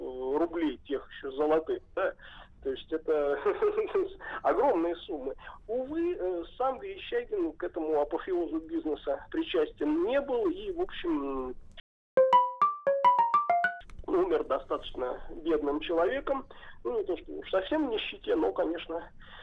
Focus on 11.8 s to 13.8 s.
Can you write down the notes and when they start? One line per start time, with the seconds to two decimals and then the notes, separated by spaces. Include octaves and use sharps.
12.17 C5
12.33 B5
12.62 D6
12.87 C#5
13.05 B5
13.19 A#5
13.34 D6
13.50 F5
13.64 F#6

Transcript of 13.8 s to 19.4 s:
умер достаточно бедным человеком. Ну, не то, что уж совсем нищете, но, конечно,